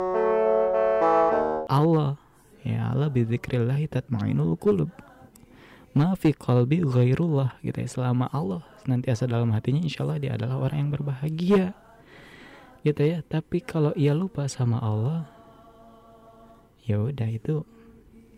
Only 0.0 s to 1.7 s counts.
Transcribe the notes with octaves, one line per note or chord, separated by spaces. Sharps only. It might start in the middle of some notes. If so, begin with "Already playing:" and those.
Already playing: F#3
A3
F#3
A3
E3
D#2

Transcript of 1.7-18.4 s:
Allah. Ya Allah bidzikrillah tatmainul qulub ma fi qalbi ghairullah gitu ya selama Allah senantiasa dalam hatinya insya Allah dia adalah orang yang berbahagia gitu ya tapi kalau ia lupa sama Allah ya udah itu